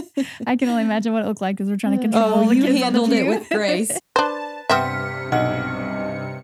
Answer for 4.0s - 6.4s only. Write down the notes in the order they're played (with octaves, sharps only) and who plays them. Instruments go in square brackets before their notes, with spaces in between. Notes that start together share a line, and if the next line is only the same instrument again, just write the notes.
[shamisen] D4 C5 [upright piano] B4 [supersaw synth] A5
[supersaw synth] G2 C3 C#7 [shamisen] B3 C4 E5 [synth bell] F6 B6
[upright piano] B1 F#5 [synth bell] D#5 F6